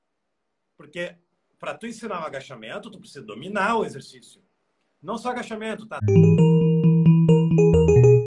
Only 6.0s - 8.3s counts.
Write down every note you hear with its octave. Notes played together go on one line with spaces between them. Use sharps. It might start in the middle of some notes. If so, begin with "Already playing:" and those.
Already playing: G#2
G4
E3
G#4
E3 A#4
E3
E3
E3
E3 A#4
E3
G#4
E2 A#4
G#4
B2
G#4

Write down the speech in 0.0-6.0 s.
Porque para tu ensinar o agachamento, tu precisa dominar o exercício. Não só agachamento, tá?